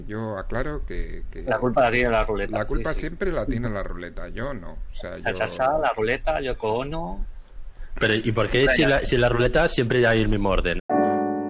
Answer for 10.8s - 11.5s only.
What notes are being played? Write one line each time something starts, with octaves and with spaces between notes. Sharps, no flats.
G#2 F#3 A3 D4 F#4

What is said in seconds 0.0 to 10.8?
Yo aclaro que... que La culpa la tiene la ruleta. la culpa sí, sí. siempre la tiene la ruleta, yo no. O sea, La yo... ruleta, Yoko Ono. Pero, ¿y por qué si la, si la ruleta siempre hay el mismo orden?